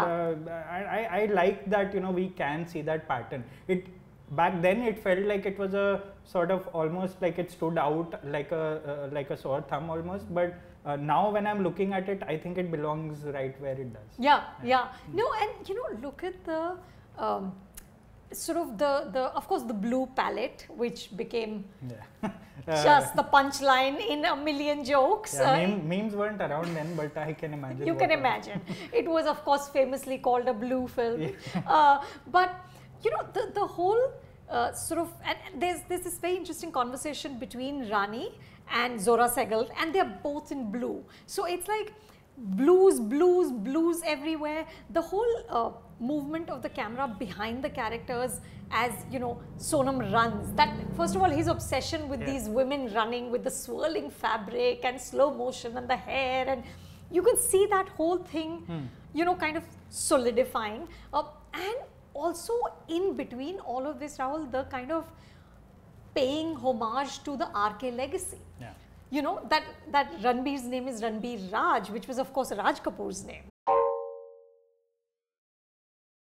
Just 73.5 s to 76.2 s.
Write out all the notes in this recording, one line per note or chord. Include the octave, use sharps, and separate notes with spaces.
A#4 C#5 G5 A5 A#5 C6